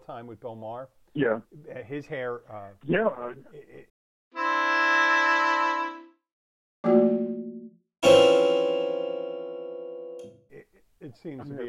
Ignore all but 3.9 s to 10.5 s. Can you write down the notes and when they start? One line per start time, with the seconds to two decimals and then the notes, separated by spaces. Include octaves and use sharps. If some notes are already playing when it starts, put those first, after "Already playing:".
4.34 C4 D4 E4
6.84 F3 A3 A#3 F4 F#4 D5
8.03 E3 F3 C4 C#4 E4